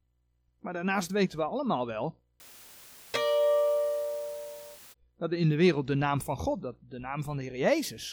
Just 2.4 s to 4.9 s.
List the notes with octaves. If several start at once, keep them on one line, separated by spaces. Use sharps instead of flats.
A#4 D5